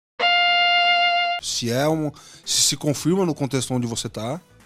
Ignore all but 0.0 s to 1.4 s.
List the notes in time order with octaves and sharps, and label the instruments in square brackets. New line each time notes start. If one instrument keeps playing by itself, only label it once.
[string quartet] F5